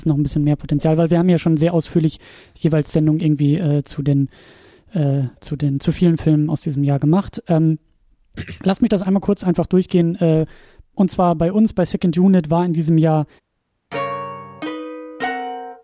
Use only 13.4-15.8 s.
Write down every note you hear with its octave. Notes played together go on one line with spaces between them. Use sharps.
G2 C#3 A#4 C#5
D#4 B4
C4 A#4 F#5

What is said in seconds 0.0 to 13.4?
ist noch ein bisschen mehr Potenzial, weil wir haben ja schon sehr ausführlich jeweils Sendungen irgendwie äh, zu den äh, zu den zu vielen Filmen aus diesem Jahr gemacht. Ähm, lass mich das einmal kurz einfach durchgehen. Äh, und zwar bei uns bei Second Unit war in diesem Jahr